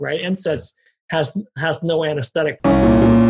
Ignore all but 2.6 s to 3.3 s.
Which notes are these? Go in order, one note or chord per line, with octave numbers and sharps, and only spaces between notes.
C2 C#4
A#2
A#2